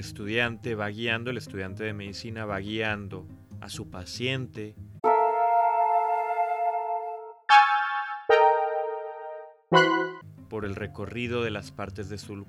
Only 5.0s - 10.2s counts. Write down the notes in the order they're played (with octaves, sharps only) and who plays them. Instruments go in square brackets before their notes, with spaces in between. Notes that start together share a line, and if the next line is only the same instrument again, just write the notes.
[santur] A4 A#4 E5 [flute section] F5 A5
[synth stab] G#5 C#6 E6 F6 G6 A6
A4 A#4 D#5 G5 A#5
E3 F#4 C5 B5 C6 F#6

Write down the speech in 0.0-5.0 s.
estudiante va guiando, el estudiante de medicina va guiando a su paciente